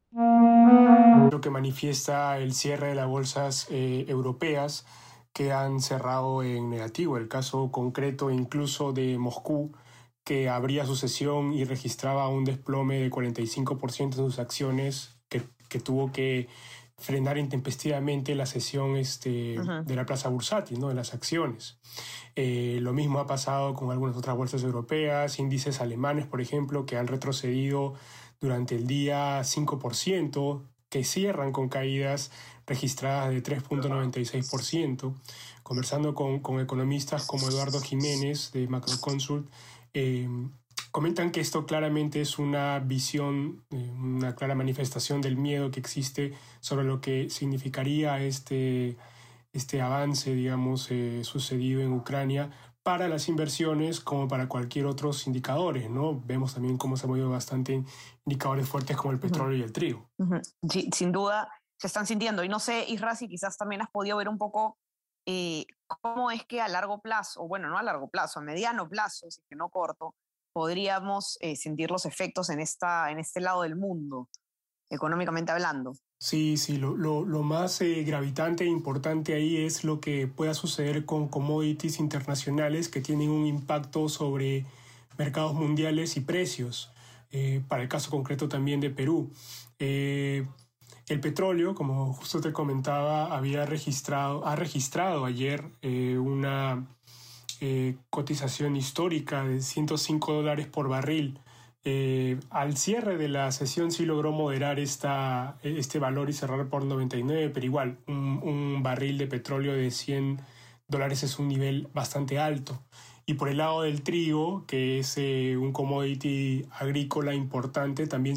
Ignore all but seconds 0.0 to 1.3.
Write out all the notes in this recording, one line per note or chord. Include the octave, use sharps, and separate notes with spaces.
A#3
A#3
B3
A#3
C#3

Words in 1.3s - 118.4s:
lo que manifiesta el cierre de las bolsas eh, europeas que han cerrado en negativo. El caso concreto incluso de Moscú, que abría su sesión y registraba un desplome de 45% de sus acciones, que, que tuvo que frenar intempestivamente la sesión este, de la plaza bursátil, ¿no? de las acciones. Eh, lo mismo ha pasado con algunas otras bolsas europeas, índices alemanes, por ejemplo, que han retrocedido durante el día 5%, que cierran con caídas registradas de 3.96%. Conversando con, con, economistas como Eduardo Jiménez de Macroconsult, eh, Comentan que esto claramente es una visión, eh, una clara manifestación del miedo que existe sobre lo que significaría este, este avance, digamos, eh, sucedido en Ucrania para las inversiones como para cualquier otros indicadores, ¿no? Vemos también cómo se han movido bastante indicadores fuertes como el petróleo y el trigo. sí, sin duda se están sintiendo. Y no sé, Isra, si quizás también has podido ver un poco eh, cómo es que a largo plazo, o bueno, no a largo plazo, a mediano plazo, si que no corto, podríamos eh, sentir los efectos en, esta, en este lado del mundo, económicamente hablando. Sí, sí, lo, lo, más eh, gravitante e importante ahí es lo que pueda suceder con commodities internacionales que tienen un impacto sobre mercados mundiales y precios. Eh, para el caso concreto también de Perú. el petróleo, como justo te comentaba, había registrado, ha registrado ayer una eh, cotización histórica de 105 dólares por barril. Eh, al cierre de la sesión sí logró moderar esta, este valor y cerrar por 99, pero igual, un, barril de petróleo de 100 dólares es un nivel bastante alto. Y por el lado del trigo, que es eh, un commodity agrícola importante, también